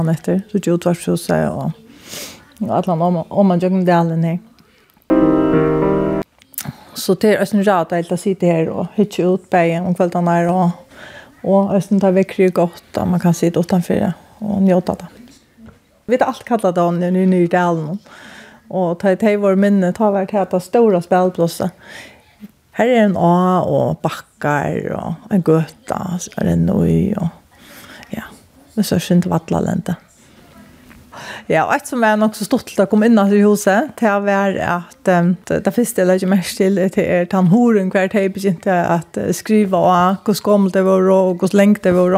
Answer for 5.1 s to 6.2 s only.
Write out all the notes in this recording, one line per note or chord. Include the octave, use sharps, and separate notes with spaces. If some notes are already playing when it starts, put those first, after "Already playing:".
Already playing: G3 C4 D#4 E4
D#3
D#3
G3